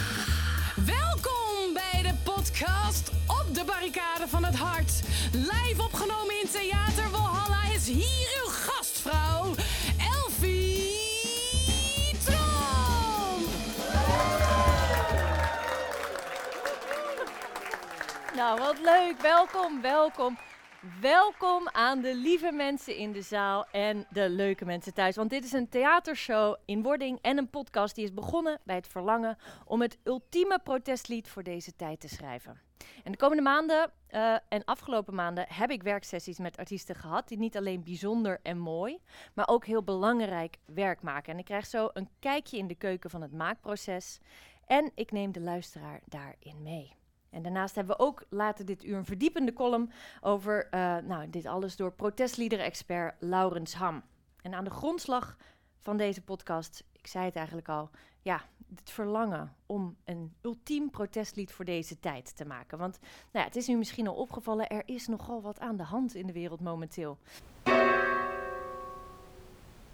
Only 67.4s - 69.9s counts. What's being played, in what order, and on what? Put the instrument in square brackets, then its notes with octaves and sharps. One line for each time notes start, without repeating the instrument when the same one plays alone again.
[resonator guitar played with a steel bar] B3 F#4 G4 C5 C#5 E5